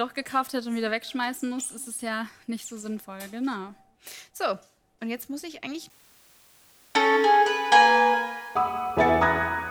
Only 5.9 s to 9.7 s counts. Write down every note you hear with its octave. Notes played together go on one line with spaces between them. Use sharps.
C#4 A4
G#4
B4
A#3 B4 G#5
F#5 B5 D#6 E6
E2 B4 E5 F#5 A6 C#7
A#5 B5 D#6 F#6 G#6 A#6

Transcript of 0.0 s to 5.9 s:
doch gekauft hat und wieder wegschmeißen muss, ist es ja nicht so sinnvoll. Genau. So, und jetzt muss ich eigentlich